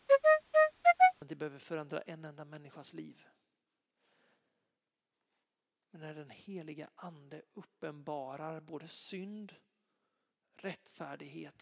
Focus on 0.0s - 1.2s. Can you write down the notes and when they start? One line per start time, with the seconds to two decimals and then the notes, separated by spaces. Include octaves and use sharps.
0.10 C#5
0.24 D#5
0.54 D#5
0.85 F5
1.00 F#5